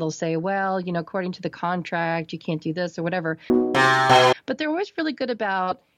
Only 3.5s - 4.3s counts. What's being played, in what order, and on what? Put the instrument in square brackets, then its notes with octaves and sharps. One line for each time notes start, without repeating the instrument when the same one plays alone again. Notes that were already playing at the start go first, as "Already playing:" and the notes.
Already playing: [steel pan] B3 D#4 F#4
[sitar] C3
B2